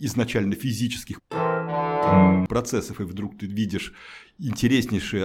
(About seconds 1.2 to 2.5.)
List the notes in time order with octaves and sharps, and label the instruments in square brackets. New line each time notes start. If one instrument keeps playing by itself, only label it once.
[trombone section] C3 A#4 C5 [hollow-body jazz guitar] E3 A4
[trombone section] D2 D3
[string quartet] F#2 [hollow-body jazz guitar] E3 D#4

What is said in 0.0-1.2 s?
изначально физических